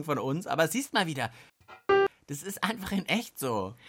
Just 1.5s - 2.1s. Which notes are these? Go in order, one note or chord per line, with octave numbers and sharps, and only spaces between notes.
G4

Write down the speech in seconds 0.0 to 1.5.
von uns. Aber siehst mal wieder,